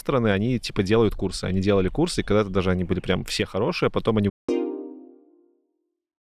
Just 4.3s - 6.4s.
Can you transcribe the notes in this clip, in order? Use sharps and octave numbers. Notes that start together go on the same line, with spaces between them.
C4 D4 D#4 F4 G4 A#4